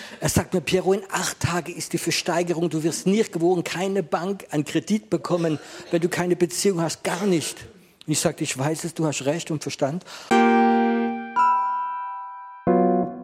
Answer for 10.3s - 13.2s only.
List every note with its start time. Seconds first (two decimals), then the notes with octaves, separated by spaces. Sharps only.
10.31 A#3 F4 G4 G5
11.36 B5 E6 F6
12.67 F#3 B3 F4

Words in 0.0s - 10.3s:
Er sagt mir, Piero, in acht Tagen ist die Versteigerung, du wirst nicht gewogen, keine Bank einen Kredit bekommen, wenn du keine Beziehung hast, gar nicht. Und ich sagte, ich weiß es, du hast Recht und Verstand,